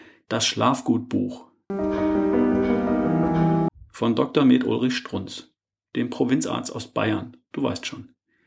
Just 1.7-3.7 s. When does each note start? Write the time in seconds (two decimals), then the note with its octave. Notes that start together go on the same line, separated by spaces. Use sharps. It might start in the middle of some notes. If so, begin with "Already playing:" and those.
Already playing: G3
1.79 D#4
1.98 D#4
2.15 G3
2.33 B3
2.51 G3
2.69 A#3
2.87 D#4
3.04 E3
3.23 E3
3.40 G3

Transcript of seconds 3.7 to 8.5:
von Dr. Med Ulrich Strunz, dem Provinzarzt aus Bayern. Du weißt schon.